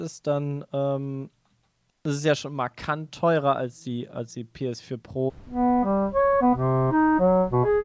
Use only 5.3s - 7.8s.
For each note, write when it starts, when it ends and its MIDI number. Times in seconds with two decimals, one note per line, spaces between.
5.49 5.82 59
5.84 6.06 55
6.13 6.40 73
6.41 6.52 59
6.55 6.91 48
6.91 7.19 63
7.20 7.44 54
7.52 7.63 47
7.64 7.80 68